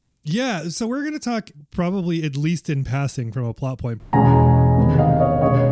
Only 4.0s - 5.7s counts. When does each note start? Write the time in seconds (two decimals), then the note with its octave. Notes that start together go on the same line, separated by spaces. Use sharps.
4.13 E2 B2 G#3 C#4 G#5 A#5
4.77 C3 D#3 G#3 B3
4.98 D#5 F5
5.20 C#5 D#5
5.41 B2 G#3 C#4 C#5 D#5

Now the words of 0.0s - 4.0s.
Yeah, so we're going to talk probably at least in passing from a plot point